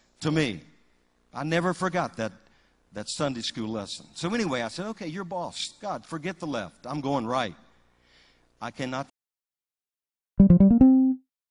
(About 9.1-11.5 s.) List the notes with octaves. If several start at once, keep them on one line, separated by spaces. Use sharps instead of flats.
G3
F3
G3
A#3
C4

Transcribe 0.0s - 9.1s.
to me. I never forgot that, that Sunday school lesson. So anyway, I said, okay, you're boss. God, forget the left. I'm going right. I cannot